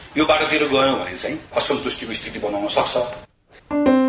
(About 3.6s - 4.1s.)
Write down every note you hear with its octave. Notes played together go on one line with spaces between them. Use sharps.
D4
C4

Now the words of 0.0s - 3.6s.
यो बाटोतिर गयौं भने चाहिँ असन्तुष्टिको स्थिति बनाउन सक्छ।